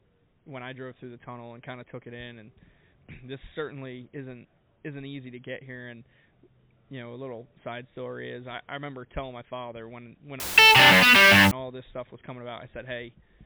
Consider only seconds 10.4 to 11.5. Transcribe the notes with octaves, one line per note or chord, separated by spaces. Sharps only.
A4
C3 D4
F#2
B3
G3
G2